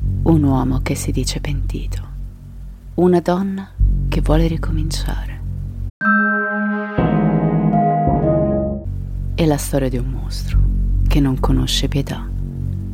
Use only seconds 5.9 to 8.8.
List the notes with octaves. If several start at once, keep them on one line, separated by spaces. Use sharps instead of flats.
G#3 E6 G6
A1 D#3 B3
F5
F#1 C#2
E4 D#5